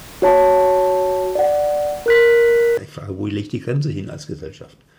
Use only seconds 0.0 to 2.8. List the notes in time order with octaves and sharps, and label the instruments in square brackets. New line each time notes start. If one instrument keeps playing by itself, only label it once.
[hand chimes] F#4 C#5 A5
D5 F#5
A#4 F#6 B6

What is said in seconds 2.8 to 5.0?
Ich frage, wo lege ich die Grenze hin als Gesellschaft?